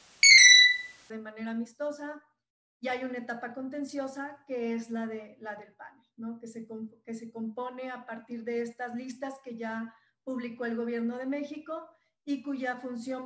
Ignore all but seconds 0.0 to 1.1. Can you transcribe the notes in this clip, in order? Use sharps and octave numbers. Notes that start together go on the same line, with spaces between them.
C#7
C7
B6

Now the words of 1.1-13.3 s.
de manera amistosa y hay una etapa contenciosa que es la, de, la del panel, ¿no? que, se, que se compone a partir de estas listas que ya publicó el gobierno de México y cuya función